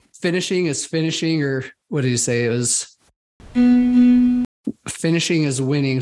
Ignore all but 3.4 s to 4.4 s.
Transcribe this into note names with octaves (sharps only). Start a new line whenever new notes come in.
B3
B3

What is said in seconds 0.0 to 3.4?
finishing is finishing, or what did he say? It was